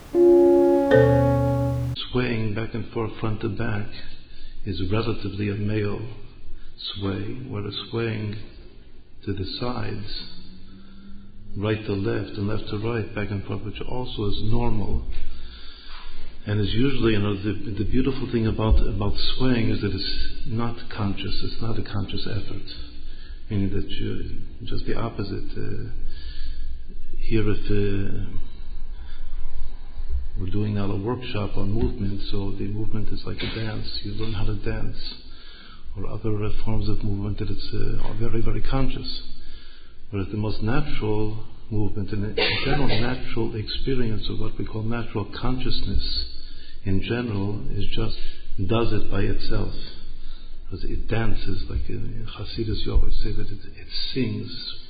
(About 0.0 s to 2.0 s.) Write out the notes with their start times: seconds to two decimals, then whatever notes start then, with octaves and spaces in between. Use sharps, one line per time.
0.15 C#4 F4
0.91 D#2 B2 B3 A4 C5